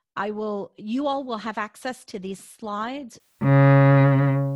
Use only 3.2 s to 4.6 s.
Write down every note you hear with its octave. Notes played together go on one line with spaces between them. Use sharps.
C#3